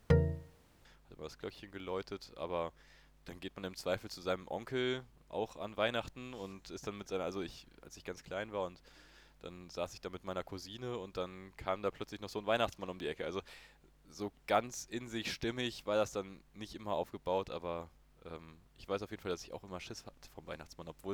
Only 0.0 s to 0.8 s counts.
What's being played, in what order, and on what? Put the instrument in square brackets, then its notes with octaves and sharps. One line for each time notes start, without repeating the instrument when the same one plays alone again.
[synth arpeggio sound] E2 C#3 E3 A#4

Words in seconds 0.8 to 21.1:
immer das Glöckchen geläutet, aber dann geht man im Zweifel zu seinem Onkel auch an Weihnachten und ist dann mit seiner, also ich, als ich ganz klein war und dann saß ich da mit meiner Cousine und dann kam da plötzlich noch so ein Weihnachtsmann um die Ecke. Also so ganz in sich stimmig war das dann nicht immer aufgebaut, aber ähm, ich weiß auf jeden Fall, dass ich auch immer Schiss hatte vom Weihnachtsmann, obwohl